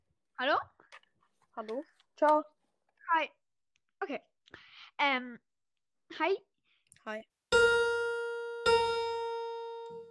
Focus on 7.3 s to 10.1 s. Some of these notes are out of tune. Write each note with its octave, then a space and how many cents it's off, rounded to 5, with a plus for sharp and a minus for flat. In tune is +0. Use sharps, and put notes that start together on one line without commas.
A#4 +10
A#4 -15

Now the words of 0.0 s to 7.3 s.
Hallo? Hallo? Ciao. Hi. Okay. Ähm, hi. Hi.